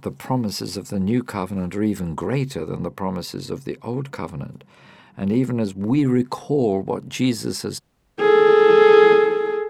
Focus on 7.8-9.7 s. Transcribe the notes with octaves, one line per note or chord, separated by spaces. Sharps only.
G#4 A4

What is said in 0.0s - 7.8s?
the promises of the new covenant are even greater than the promises of the old covenant. And even as we recall what Jesus has